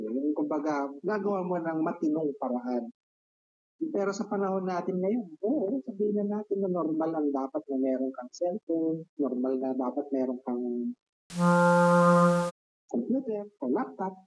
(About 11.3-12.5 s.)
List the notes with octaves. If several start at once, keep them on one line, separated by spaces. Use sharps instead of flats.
F3